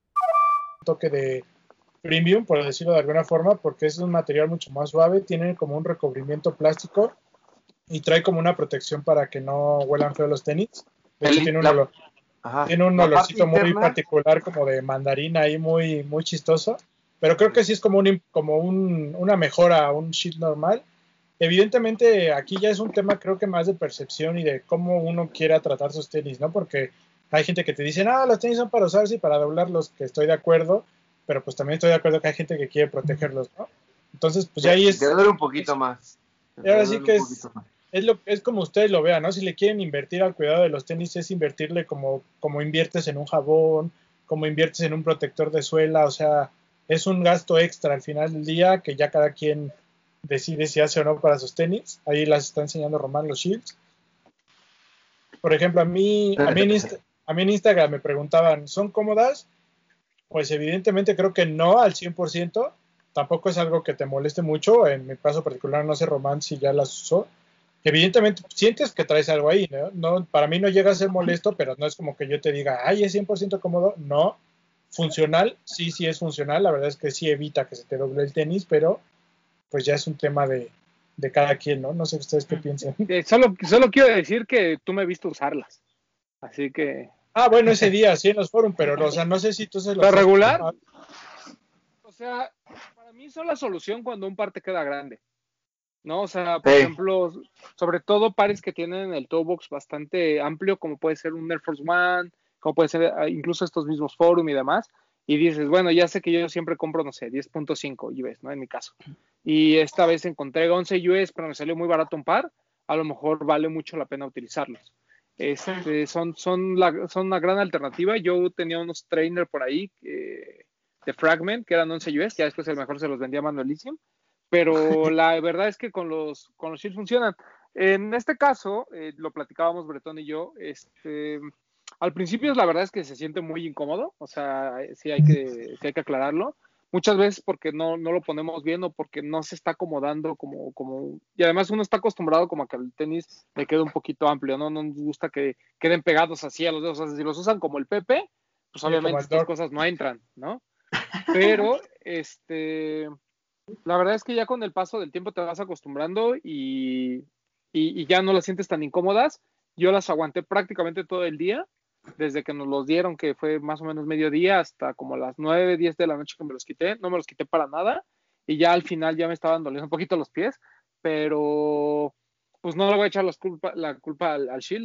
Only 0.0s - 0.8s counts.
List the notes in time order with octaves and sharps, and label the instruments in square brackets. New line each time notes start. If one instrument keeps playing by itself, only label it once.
[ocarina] D6
F#5
E5
D6